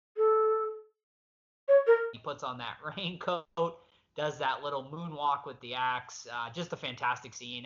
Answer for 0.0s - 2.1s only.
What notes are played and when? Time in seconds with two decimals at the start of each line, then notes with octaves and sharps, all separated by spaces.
0.17 A4
1.68 C#5
1.87 A#4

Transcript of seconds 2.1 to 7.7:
He puts on that raincoat does that little moonwalk with the axe. Uh, just a fantastic scene.